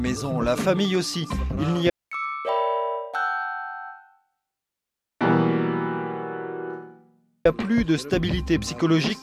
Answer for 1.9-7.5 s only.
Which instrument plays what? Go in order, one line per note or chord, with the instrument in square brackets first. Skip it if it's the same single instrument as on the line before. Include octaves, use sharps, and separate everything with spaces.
[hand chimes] D6 E6 C#7
A#4 C#5 D5 E5 G5 B5
F#5 G5 A5 E6 F#6 G6
[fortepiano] B2 E3 F#3 G3 A#3 B3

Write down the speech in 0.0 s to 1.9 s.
maison, la famille aussi. Il n'y